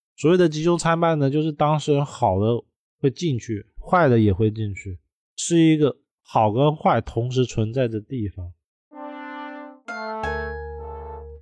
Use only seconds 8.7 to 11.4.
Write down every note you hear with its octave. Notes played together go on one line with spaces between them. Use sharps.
C4 D4
A3 F5
D2 A#4 G#5
A1 C#3 A4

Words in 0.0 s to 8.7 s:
所谓的吉凶参半呢，就是当事人好的会进去，坏的也会进去，是一个好跟坏同时存在的地方。